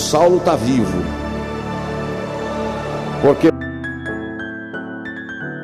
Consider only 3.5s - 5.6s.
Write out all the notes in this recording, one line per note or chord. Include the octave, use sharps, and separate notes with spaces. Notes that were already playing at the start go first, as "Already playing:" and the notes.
Already playing: E2 C3 E3
A6
G#6
A2 F#3 A3 C4 E4 G#6
G6
A2 F#3 A3 C4 E4 F#6
A6
G#6
G6
D3 F#3 B3 E4 F#6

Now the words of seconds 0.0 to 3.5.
Saulo está vivo. Porque